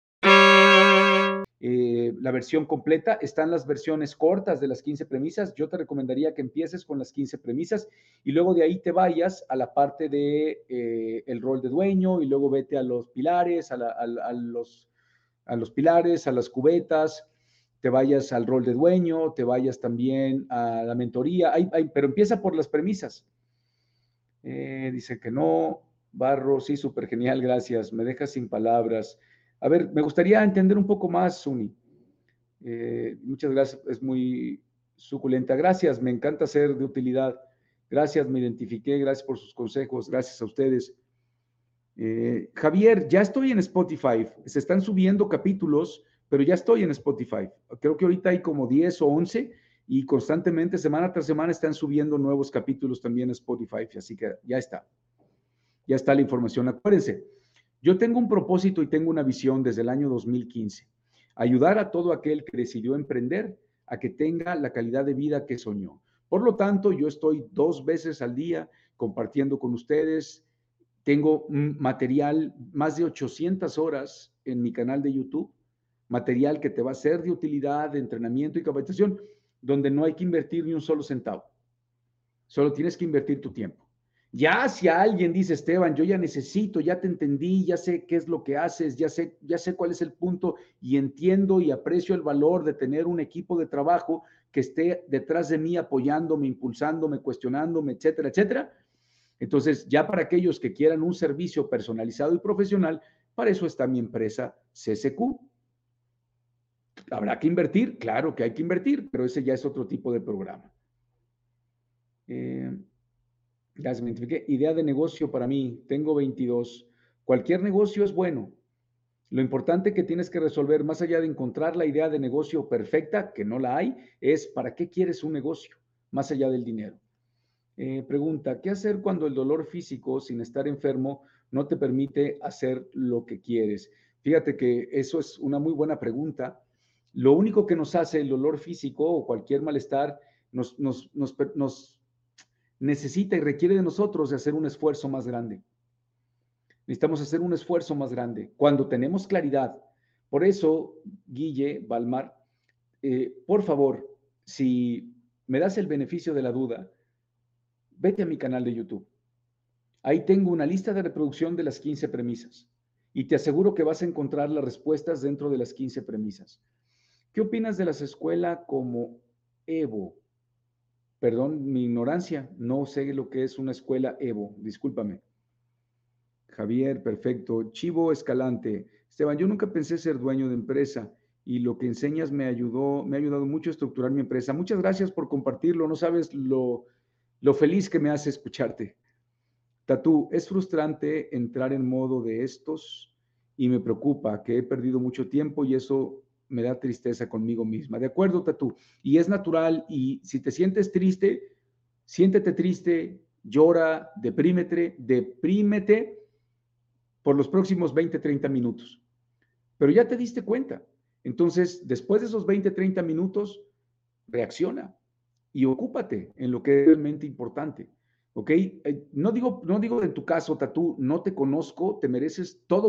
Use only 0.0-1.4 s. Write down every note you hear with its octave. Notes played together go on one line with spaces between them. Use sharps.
G3 C#5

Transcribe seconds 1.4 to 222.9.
Eh, la versión completa, están las versiones cortas de las 15 premisas. Yo te recomendaría que empieces con las 15 premisas y luego de ahí te vayas a la parte de eh, el rol de dueño y luego vete a los pilares, a, los, pilares, a las cubetas, te vayas al rol de dueño, te vayas también a la mentoría, pero empieza por las premisas. Eh, dice que no, Barro, sí, súper genial, gracias, me dejas sin palabras. A ver, me gustaría entender un poco más, Suni. Eh, muchas gracias, es muy suculenta. Gracias, me encanta ser de utilidad. Gracias, me identifiqué, gracias por sus consejos, gracias a ustedes. Eh, Javier, ya estoy en Spotify, se están subiendo capítulos pero ya estoy en Spotify. Creo que ahorita hay como 10 o 11 y constantemente, semana tras semana, están subiendo nuevos capítulos también a Spotify, así que ya está. Ya está la información. Acuérdense, yo tengo un propósito y tengo una visión desde el año 2015. Ayudar a todo aquel que decidió emprender a que tenga la calidad de vida que soñó. Por lo tanto, yo estoy dos veces al día compartiendo con ustedes. Tengo material, más de 800 horas en mi canal de YouTube material que te va a ser de utilidad, de entrenamiento y capacitación, donde no hay que invertir ni un solo centavo. Solo tienes que invertir tu tiempo. Ya si alguien dice, Esteban, yo ya necesito, ya te entendí, ya sé qué es lo que haces, ya sé, ya sé cuál es el punto y entiendo y aprecio el valor de tener un equipo de trabajo que esté detrás de mí apoyándome, impulsándome, cuestionándome, etcétera, etcétera. Entonces, ya para aquellos que quieran un servicio personalizado y profesional, para eso está mi empresa CSQ. ¿Habrá que invertir? Claro que hay que invertir, pero ese ya es otro tipo de programa. Eh, ya se me identifiqué. Idea de negocio para mí. Tengo 22. Cualquier negocio es bueno. Lo importante que tienes que resolver, más allá de encontrar la idea de negocio perfecta, que no la hay, es para qué quieres un negocio, más allá del dinero. Eh, pregunta, ¿qué hacer cuando el dolor físico, sin estar enfermo, no te permite hacer lo que quieres? Fíjate que eso es una muy buena pregunta lo único que nos hace el dolor físico o cualquier malestar nos, necesita y requiere de nosotros de hacer un esfuerzo más grande. Necesitamos hacer un esfuerzo más grande cuando tenemos claridad. Por eso, Guille, Balmar, eh, por favor, si me das el beneficio de la duda, vete a mi canal de YouTube. Ahí tengo una lista de reproducción de las 15 premisas y te aseguro que vas a encontrar las respuestas dentro de las 15 premisas. ¿Qué opinas de las escuelas como Evo? Perdón mi ignorancia, no sé lo que es una escuela Evo, discúlpame. Javier, perfecto. Chivo Escalante. Esteban, yo nunca pensé ser dueño de empresa y lo que enseñas me ayudó, me ha ayudado mucho a estructurar mi empresa. Muchas gracias por compartirlo. No sabes lo, lo feliz que me hace escucharte. Tatú, es frustrante entrar en modo de estos y me preocupa que he perdido mucho tiempo y eso me da tristeza conmigo misma. ¿De acuerdo, Tatú? Y es natural y si te sientes triste, siéntete triste, llora, deprímete, deprímete por los próximos 20, 30 minutos. Pero ya te diste cuenta. Entonces, después de esos 20, 30 minutos, reacciona y ocúpate en lo que es realmente importante. ¿Ok? Eh, no digo, no digo en tu caso, Tatú, no te conozco, te mereces todo